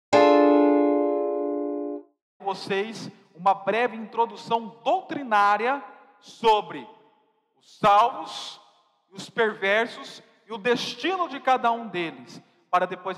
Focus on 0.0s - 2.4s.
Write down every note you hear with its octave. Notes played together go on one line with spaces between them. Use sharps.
D4 F4 G#4 A4